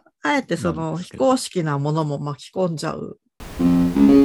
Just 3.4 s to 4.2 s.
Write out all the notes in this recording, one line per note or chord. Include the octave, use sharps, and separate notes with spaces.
F2
C#2
C#3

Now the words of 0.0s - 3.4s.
あえてその非公式なものも巻き込んじゃう